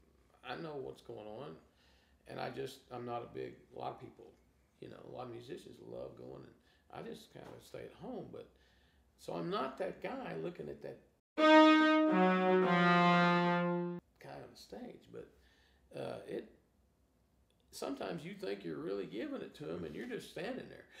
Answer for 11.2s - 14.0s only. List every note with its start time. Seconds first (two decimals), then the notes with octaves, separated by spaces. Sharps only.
11.40 D#4
12.10 F#3
12.65 F3